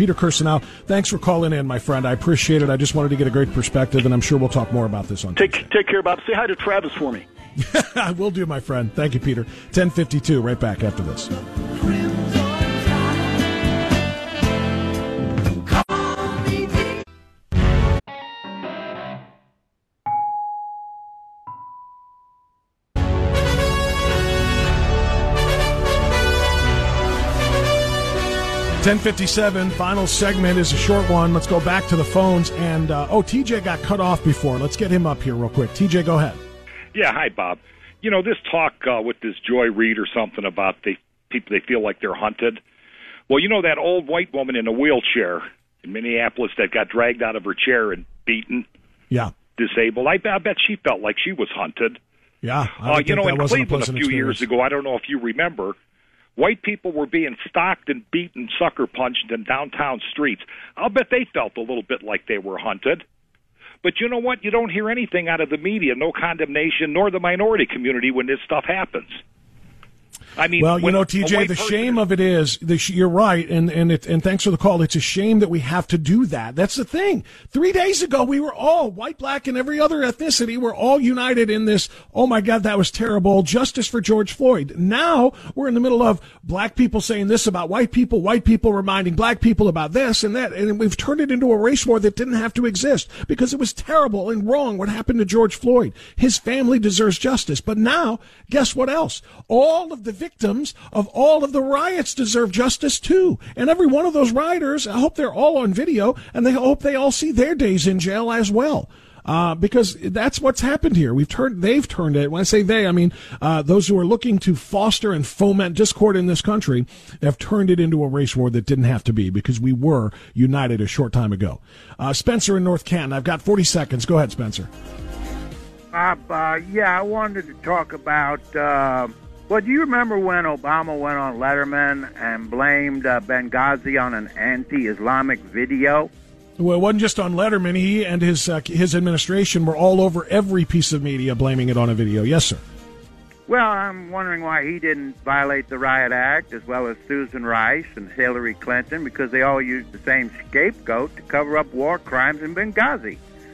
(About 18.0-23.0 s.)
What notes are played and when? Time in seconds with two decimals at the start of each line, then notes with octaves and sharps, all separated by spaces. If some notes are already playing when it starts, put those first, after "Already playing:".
18.09 C#4
18.22 A#4
18.44 G3 C#4
18.63 F#3 G#3 C4 D#4 E4
18.95 C2
20.06 G#5
21.47 B5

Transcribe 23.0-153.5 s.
Ten fifty seven. Final segment is a short one. Let's go back to the phones. And uh, oh, TJ got cut off before. Let's get him up here real quick. TJ, go ahead. Yeah, hi, Bob. You know, this talk uh, with this Joy Reid or something about they people they feel like they're hunted. Well, you know that old white woman in a wheelchair in Minneapolis that got dragged out of her chair and beaten, Yeah, disabled. I, I bet she felt like she was hunted. yeah. I Uh, you know, that in a Cleveland a pleasant few years ago, I don't know if you remember, white people were being stalked and beaten, sucker punched in downtown streets. I'll bet they felt a little bit like they were hunted. But you know what? You don't hear anything out of the media, no condemnation, nor the minority community when this stuff happens. I mean, Well, you know, TJ, the shame is- of it is, sh- you're right, and and it, and thanks for the call. It's a shame that we have to do that. That's the thing. Three days ago, we were all white, black, and every other ethnicity. We're all united in this. Oh my God, that was terrible. Justice for George Floyd. Now we're in the middle of black people saying this about white people, white people reminding black people about this and that, and we've turned it into a race war that didn't have to exist because it was terrible and wrong what happened to George Floyd. His family deserves justice, but now, guess what else? All of the victims of all of the riots deserve justice too. And every one of those rioters, I hope they're all on video and they hope they all see their days in jail as well. Uh, because that's what's happened here. We've turned, they've turned it. When I say they, I mean, uh, those who are looking to foster and foment discord in this country have turned it into a race war that didn't have to be because we were united a short time ago. Uh, Spencer in North Canton. I've got 40 seconds. Go ahead, Spencer. Bob, uh, yeah, I wanted to talk about. Well, do you remember when Obama went on Letterman and blamed uh, Benghazi on an anti-Islamic video? Well, it wasn't just on Letterman. He and his uh, his administration were all over every piece of media blaming it on a video. Yes, sir. Well, I'm wondering why he didn't violate the Riot Act as well as Susan Rice and Hillary Clinton because they all used the same scapegoat to cover up war crimes in Benghazi.